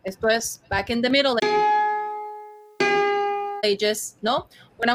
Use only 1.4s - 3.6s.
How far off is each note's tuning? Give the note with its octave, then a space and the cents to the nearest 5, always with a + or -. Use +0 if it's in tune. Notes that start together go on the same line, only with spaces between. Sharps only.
G#4 +25
G#4 -40